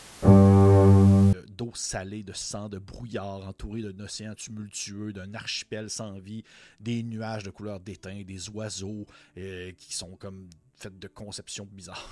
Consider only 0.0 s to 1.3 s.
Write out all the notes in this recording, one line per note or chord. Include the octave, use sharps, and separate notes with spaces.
G2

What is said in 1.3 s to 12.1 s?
d'eau salée, de sang, de brouillard entouré d'un océan tumultueux, d'un archipel sans vie, des nuages de couleur d'étain, des oiseaux euh, qui sont comme faits de conceptions bizarres.